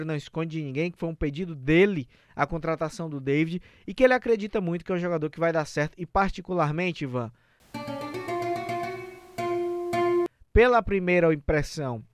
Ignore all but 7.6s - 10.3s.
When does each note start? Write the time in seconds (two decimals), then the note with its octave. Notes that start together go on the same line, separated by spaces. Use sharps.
7.74 D4
7.87 C#4
8.01 D4
8.14 F#4
8.28 F4
8.42 F4
8.56 F#4
8.69 F4
8.83 F#4
9.38 F4
9.93 F4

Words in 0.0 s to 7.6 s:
não esconde de ninguém que foi um pedido dele a contratação do David e que ele acredita muito que é um jogador que vai dar certo. E, particularmente, Ivan,